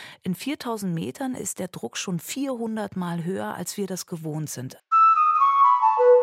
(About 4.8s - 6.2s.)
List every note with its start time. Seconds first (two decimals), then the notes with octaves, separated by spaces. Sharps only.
4.92 E6
5.16 D#6
5.35 D#6
5.40 C#6
5.64 B5
5.82 A5
5.98 B4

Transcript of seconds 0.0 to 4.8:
in 4000 Metern ist der Druck schon 400 Mal höher, als wir das gewohnt sind.